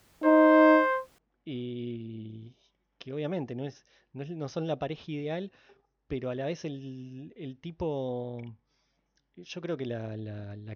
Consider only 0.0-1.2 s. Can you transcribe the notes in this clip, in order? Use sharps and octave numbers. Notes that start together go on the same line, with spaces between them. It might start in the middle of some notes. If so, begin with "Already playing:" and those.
D#4 C5